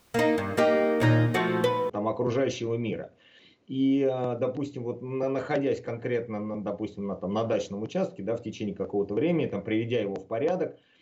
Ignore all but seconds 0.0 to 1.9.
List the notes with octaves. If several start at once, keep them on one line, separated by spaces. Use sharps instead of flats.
A#3 D#4
G2
A#3 D#4 G4
D#2 A#2 D#4
F3 A3 F#4
B4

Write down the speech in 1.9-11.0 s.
там окружающего мира. И, э, допустим, вот находясь конкретно, на, допустим, на, там, на дачном участке, да, в течение какого-то времени, там, приведя его в порядок,